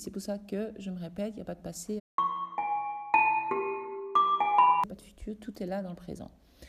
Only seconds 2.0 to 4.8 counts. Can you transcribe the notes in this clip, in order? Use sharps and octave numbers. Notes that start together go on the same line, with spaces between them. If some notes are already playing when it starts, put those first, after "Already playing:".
C#6
G#5
A5
G4
D6
G#5
B5